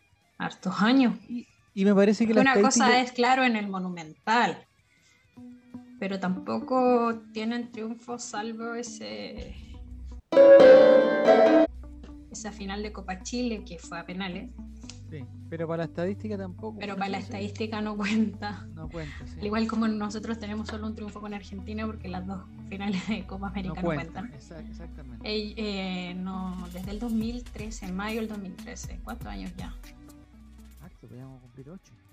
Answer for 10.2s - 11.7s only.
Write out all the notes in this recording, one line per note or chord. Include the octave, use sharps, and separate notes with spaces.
E4 C#5
A3 A#3 D4 G4 C5
A#3 A4 E5 F#5
D#4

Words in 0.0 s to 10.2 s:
hartos años. Y, me parece que Una cosa es, claro, en el Monumental, pero tampoco tienen triunfos salvo ese